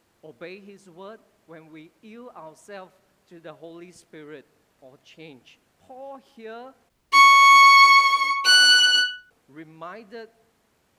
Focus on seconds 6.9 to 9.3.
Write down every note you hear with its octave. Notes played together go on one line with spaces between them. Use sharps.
C#6
F#6